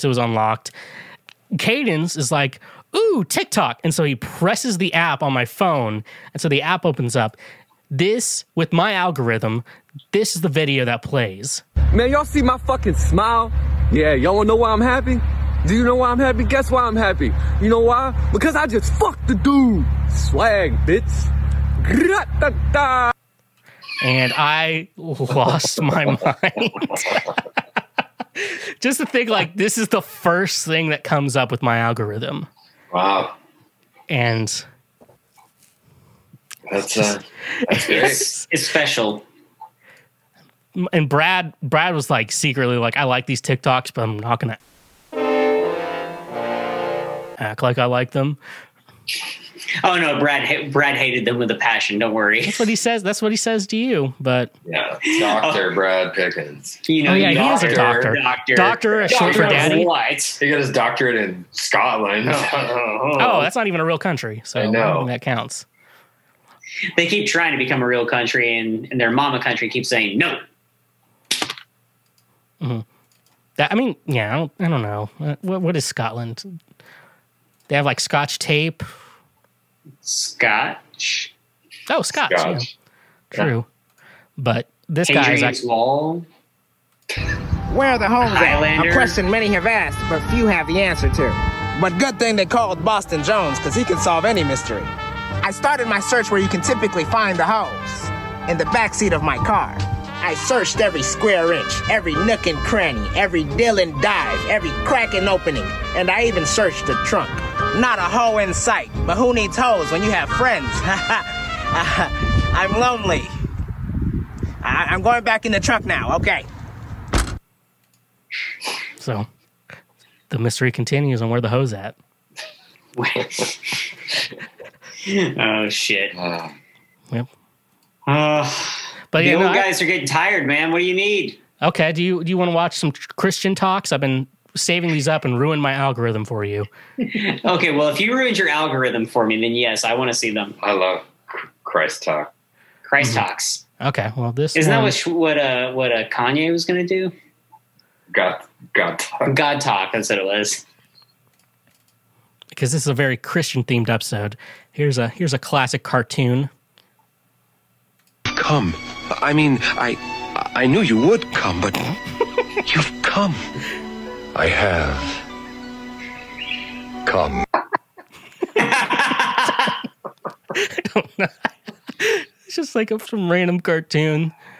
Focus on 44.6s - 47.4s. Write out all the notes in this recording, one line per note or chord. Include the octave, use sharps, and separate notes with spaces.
B2 C4 D4 D#4 A4
G2 E3 F3
A#2 D3 F3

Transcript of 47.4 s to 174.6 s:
act like I like them. Oh no, Brad Brad hated them with a passion. Don't worry. That's what he says. That's what he says to you. But Yeah, Doctor Brad Pickens. You know, Oh, yeah, he is a doctor, doctor. doctor, Doctor, short for Doctor daddy. What? He got his doctorate in Scotland. oh, oh that's not even a real country, so I I know. don't that counts. They keep trying to become a real country, and, and their mama country keeps saying no. Mm-hmm. That I mean, yeah, I don't, I don't know. What, what is Scotland? They have like Scotch tape. Scotch. Oh, Scotch. yeah. Scotch. True. But this guy is Hadrian's actually. Wall. Where are the homes at? Highlander. A question many have asked, but few have the answer to. But good thing they called Boston Jones, because he can solve any mystery. I started my search where you can typically find the hoes in the backseat of my car. I searched every square inch, every nook and cranny, every dill and dive, every crack and opening, and I even searched the trunk. Not a hoe in sight, but who needs hoes when you have friends? I'm lonely. I- I'm going back in the trunk now, okay? So the mystery continues on where the hoe's at. oh shit. Yep. Uh, But the yeah, no, old I- guys are getting tired, man. What do you need? Okay. Do you do you want to watch some Christian talks? I've been saving these up and ruined my algorithm for you. Okay, well, if you ruined your algorithm for me, then yes, I want to see them. I love Christ talk. Christ Mm-hmm. talks. Okay. Well, this Isn't that what what uh what uh, Kanye was going to do? God, God talk. God talk. That's what it was. because this is a very Christian themed episode. Here's a here's a classic cartoon. Come. I mean, I I knew you would come, but you've come. I have come. It's just like a, some random cartoon.